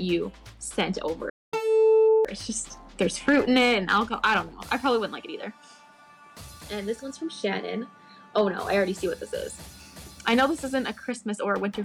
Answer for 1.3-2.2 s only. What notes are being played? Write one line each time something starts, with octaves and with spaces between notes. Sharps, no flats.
A4